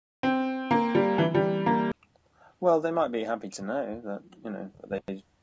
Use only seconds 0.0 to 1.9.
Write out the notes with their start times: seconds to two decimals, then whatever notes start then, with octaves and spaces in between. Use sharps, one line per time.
0.23 C4
0.71 A#3
0.95 G3
1.18 E3
1.35 G3
1.66 A#3